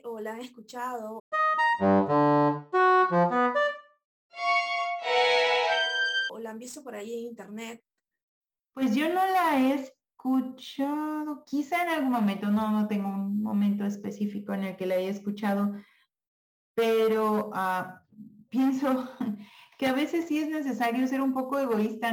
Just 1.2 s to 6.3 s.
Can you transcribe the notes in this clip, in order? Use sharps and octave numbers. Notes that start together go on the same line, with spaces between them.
D#5
A#5
G2
D3
F#4
F3
B3
D5
F5 C#6
A#4 B4 E5 F#5 G#5
G6